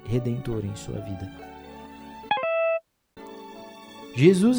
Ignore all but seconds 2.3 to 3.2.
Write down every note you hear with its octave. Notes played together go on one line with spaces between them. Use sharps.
G#5
C5
E5